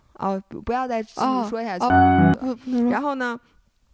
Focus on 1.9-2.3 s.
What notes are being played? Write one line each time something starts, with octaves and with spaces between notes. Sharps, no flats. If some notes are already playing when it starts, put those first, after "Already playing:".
Already playing: F#2 F#5 F#6
E3